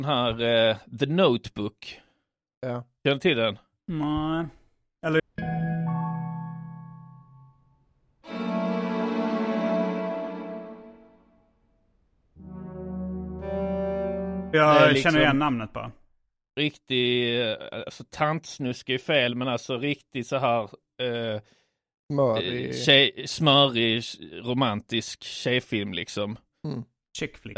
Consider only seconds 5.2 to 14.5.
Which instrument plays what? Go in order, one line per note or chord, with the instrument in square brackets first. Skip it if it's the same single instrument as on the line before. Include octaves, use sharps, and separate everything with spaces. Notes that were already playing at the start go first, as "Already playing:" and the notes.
[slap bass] E3 G#3 [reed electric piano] F#5 G#6
[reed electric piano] C3 A5 C#6
[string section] F#3 A3 A#3 C#4 D4 E4
[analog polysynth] D#2 F#3
[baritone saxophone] G3